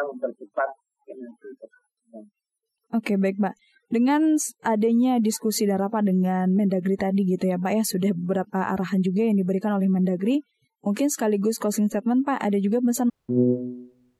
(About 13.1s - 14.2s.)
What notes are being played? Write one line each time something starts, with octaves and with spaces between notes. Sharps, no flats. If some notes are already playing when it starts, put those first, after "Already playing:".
B2